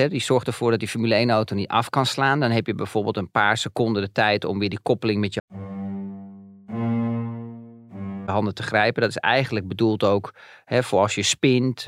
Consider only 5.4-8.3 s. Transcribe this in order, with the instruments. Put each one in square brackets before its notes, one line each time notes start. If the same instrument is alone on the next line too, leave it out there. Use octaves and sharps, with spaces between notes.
[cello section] G2
A#2
G2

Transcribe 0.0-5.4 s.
Hè. Die zorgt ervoor dat die Formule 1-auto niet af kan slaan. Dan heb je bijvoorbeeld een paar seconden de tijd om weer die koppeling met je